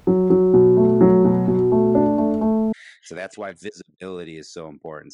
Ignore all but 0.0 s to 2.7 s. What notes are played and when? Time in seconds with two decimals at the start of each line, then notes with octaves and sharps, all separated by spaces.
0.07 F#3
0.30 F#3
0.54 B2
0.77 A3
1.01 F#3
1.25 B2
1.48 B2
1.72 A3
1.95 D4
2.18 A3
2.41 A3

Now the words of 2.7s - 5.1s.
So that's why visibility is so important.